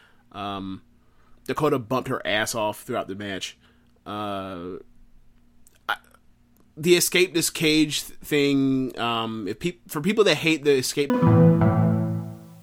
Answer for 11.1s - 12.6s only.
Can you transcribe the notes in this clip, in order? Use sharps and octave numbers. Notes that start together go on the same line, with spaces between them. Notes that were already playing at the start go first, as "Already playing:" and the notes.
Already playing: B3 B4
A2 E3
A2 E3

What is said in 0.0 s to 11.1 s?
Um, Dakota bumped her ass off throughout the match. The escape this cage thing. Um, if peop- for people that hate the escape